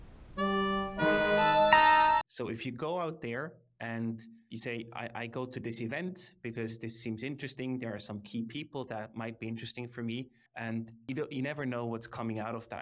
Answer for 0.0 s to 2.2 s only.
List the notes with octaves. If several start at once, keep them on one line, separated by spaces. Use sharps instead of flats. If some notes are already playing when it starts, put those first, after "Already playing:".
G3 D5
D#3 G#3 B4 D#5
A5 E6
D#4 A#5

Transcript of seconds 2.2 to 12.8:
So if you go out there and you say, I, I, go to this event because this seems interesting. There are some key people that might be interesting for me. And you, don't, you never know what's coming out of that.